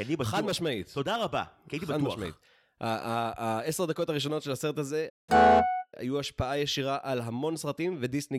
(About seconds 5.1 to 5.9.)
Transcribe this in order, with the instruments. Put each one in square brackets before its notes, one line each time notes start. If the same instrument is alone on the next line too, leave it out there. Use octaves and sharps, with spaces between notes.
[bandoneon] E2 E3 A3 [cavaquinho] F#5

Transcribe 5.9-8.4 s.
היו השפעה ישירה על המון סרטים, ודיסני